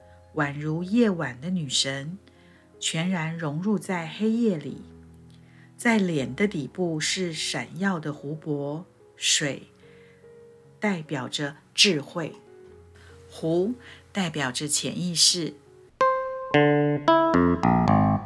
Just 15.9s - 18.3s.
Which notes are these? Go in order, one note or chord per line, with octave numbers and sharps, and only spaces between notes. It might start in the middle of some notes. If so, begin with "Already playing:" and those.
C5
D3
E4
F2
A#1
G#1